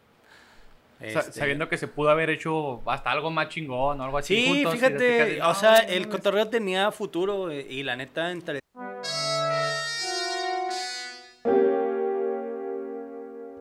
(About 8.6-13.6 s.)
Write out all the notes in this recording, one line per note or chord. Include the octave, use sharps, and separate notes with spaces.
G3 B3
D3 C#5 E5
A#4
F4 F#4 F#5
B3
A#3 C#4 G4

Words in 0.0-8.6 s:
Este, Sabiendo que se pudo haber hecho hasta algo más chingón o algo así. Sí, juntos, fíjate, o sea, no el cotorreo tenía futuro güey, y la neta entre